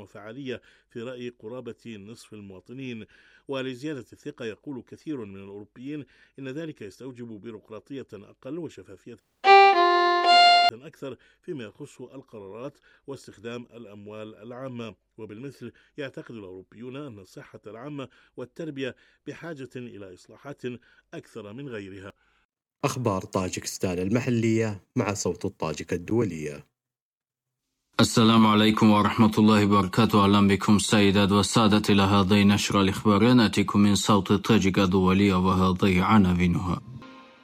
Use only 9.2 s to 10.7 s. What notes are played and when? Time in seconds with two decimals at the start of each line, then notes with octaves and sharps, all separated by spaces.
9.45 G4
9.75 F4
10.26 F5